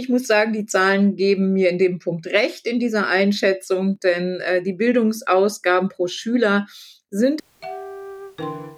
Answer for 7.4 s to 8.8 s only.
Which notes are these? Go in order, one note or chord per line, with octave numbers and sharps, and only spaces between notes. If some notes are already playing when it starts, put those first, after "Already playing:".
G4 E5 F#5
D3 E3 A#4 G5 C6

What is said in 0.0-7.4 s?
ich muss sagen, die Zahlen geben mir in dem Punkt recht in dieser Einschätzung, denn äh, die Bildungsausgaben pro Schüler sind